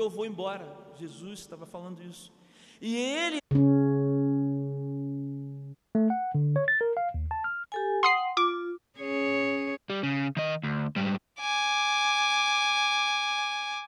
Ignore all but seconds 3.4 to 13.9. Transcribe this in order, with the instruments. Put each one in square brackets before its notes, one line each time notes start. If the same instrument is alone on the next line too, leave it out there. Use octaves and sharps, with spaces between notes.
[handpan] C#3 C#4
[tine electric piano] A3
F#5
D3
C#5
A6
A#4
F5
D#2
A5
F6
[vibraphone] G4 A4 G#5
[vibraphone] F#5 G5 [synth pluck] C6 D#6 C7
[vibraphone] F4 [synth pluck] D6
[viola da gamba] C#4 G#4 C#5
[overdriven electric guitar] G3
C#3
D#3 D#5
D2
G#2 G3
[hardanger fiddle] G#5 D6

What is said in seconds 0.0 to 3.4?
eu vou embora, Jesus estava falando isso. E ele